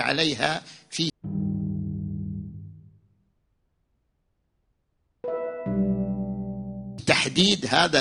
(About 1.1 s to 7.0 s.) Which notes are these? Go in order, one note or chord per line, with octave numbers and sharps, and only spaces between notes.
D1 G1 D#3 G3
B4 E5
B1 G3 D4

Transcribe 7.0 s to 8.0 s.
تحديد هذا